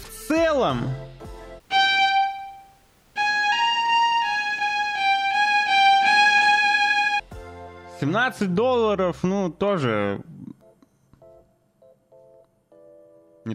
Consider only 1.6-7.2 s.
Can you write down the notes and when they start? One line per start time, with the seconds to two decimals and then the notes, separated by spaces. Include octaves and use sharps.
1.72 G5
3.17 G#5
3.52 A#5
3.88 A#5
4.24 G#5
4.60 G#5
4.97 G5
5.33 G#5
5.68 G5
6.04 G#5
6.40 G#5